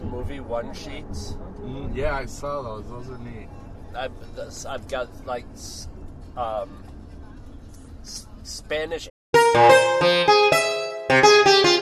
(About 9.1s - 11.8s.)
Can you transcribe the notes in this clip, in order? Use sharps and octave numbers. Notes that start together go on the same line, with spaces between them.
A#4
A#2
C5
F3
G#4
E5
C3
G#4
G4
F4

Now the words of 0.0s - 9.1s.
movie one sheets. Mm, yeah, I saw those. Those are neat. I've I've got like um, Spanish